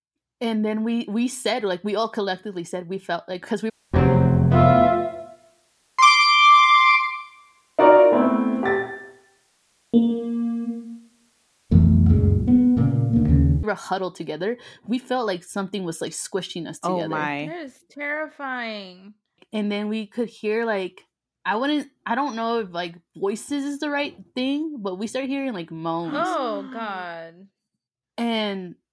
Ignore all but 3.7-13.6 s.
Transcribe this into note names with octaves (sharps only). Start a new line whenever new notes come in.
F1 E2 C3 F#3 C4
A2 B3 F4 E5
C6 D6
D#4 F4 F#4 A#4 D5 A#5
A3 B3 C4 E4
G4 A6
A#3
B1 F2 E3 A3
C#2 F#2 A#2 G#3
B3
A#2 C#3 A#3
D2 A#3
D#2 C#3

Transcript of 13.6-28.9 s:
were huddled together, we felt like something was like squishing us oh together. Oh my. That is terrifying. And then we could hear like I wouldn't I don't know if like voices is the right thing, but we start hearing like moans. Oh, oh. god. and